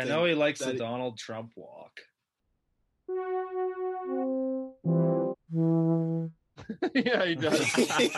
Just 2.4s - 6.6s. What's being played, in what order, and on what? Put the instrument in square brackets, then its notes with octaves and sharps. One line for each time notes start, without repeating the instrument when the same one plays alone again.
[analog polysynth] F#4
[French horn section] C4
[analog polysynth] E3 [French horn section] F3 G3 C4
[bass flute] E3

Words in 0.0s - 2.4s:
I know he likes the he- Donald Trump walk.